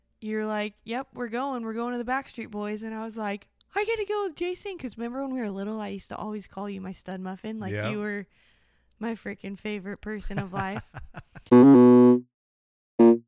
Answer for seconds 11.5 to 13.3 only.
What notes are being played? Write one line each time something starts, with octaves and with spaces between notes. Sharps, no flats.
B2
C#3
B2
A#2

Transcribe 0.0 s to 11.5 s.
you're like, yep, we're going. We're going to the Backstreet Boys, and I was like. I get to go with Jason because remember when we were little, I used to always call you my stud muffin, like Yep. you were my freaking favorite person of life.